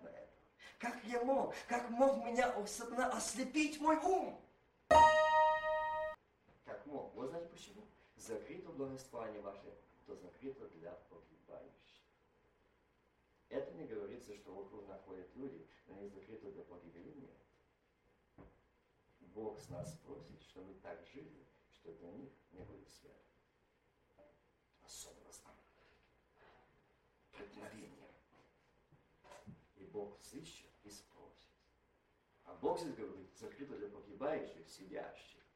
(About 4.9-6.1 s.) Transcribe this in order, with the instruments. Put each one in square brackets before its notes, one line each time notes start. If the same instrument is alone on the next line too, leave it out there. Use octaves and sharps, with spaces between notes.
[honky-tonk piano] D#5 A#5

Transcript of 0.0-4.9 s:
на это? Как я мог? Как мог меня сатана ослепить мой ум?